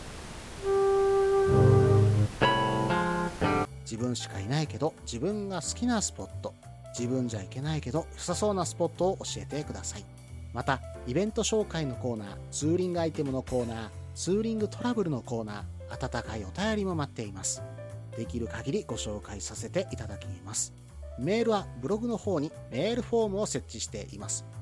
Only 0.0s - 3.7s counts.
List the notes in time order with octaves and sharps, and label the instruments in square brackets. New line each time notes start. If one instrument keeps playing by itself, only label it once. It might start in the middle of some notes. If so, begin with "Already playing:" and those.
[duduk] G4
[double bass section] C2 F2 G#2
G#2
[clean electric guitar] C2 A2 C#5 A#5 B5
F3 G#3
F2 G#2 D3 G3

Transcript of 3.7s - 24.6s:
自分しかいないけど自分が好きなスポット、自分じゃいけないけど良さそうなスポットを教えてください。また、イベント紹介のコーナー、ツーリングアイテムのコーナー、ツーリングトラブルのコーナー、温かいお便りも待っています。できる限りご紹介させていただきます。メールはブログの方にメールフォームを設置しています。